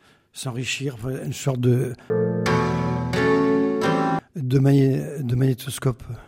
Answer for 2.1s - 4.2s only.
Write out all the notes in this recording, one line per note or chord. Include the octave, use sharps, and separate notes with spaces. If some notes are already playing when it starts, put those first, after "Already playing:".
Already playing: A#2 F3 A3
E2 B2 F#3
F#3 A3 C#4
E3 G3 C4 E4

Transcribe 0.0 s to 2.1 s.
s'enrichir, une sorte de,